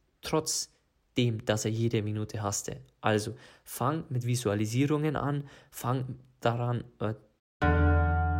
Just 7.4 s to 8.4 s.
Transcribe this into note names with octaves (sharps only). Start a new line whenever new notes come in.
E2 D3 F6 F#6